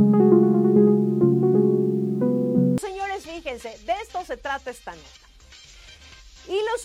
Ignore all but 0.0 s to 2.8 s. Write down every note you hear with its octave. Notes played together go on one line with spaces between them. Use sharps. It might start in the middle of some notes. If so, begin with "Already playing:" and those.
Already playing: C#3 F#3 G#3 A3 G#4
G#4
F#4
F4
F#4
F4
F#4
G#3 G#4
G#3 G#4
C#3 F#3 A3 C#4 F4
F#4
F#4
G#3 G#4
B3 B4
C#3 F#3 B3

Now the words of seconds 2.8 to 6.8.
señores, fíjense, de esto se trata esta nota. Hilos